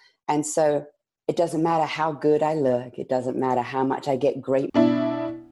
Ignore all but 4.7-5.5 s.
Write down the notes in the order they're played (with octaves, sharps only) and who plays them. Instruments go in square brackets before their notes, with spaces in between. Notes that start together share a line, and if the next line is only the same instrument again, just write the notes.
[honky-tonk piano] B2 D4 E4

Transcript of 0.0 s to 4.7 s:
and so it doesn't matter how good i look it doesn't matter how much i get great